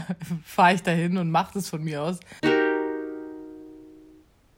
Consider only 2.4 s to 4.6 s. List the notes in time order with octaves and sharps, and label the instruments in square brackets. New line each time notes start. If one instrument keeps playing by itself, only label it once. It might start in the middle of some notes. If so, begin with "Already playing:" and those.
[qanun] D#4 F#4 G4 A#4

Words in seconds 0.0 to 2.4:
fahre ich dahin und mache das von mir aus.